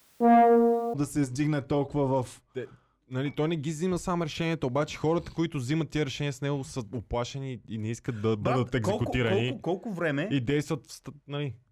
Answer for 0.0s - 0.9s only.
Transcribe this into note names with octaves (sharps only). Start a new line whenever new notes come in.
A#3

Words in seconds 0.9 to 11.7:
да се издигне толкова в... Нали, той не ги взима сам решението, обаче хората, които взимат тия решения с него са оплашени и не искат да бъдат Брат, колко, екзекутирани колко, колко време и действат в, нали,